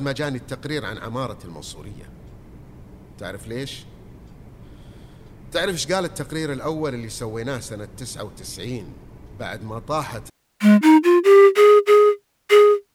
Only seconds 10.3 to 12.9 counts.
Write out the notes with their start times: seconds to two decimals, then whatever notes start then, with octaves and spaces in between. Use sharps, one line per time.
10.62 G#3
10.82 D#4
11.04 F4
11.24 G4
11.56 G#4
11.87 G#4
12.50 G#4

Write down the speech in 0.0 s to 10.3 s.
ما جاني التقرير عن عمارة المنصورية. تعرف ليش؟ تعرف إيش قال التقرير الأول اللي سويناه سنة 99 بعد ما طاحت